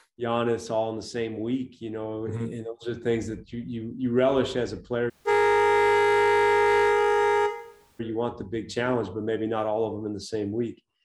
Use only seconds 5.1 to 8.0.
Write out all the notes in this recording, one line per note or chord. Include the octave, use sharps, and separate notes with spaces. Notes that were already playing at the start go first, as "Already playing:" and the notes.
G#4 A#4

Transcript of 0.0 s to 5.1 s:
Giannis all in the same week, you know, mm-hmm. and those are things that you, you, you relish as a player.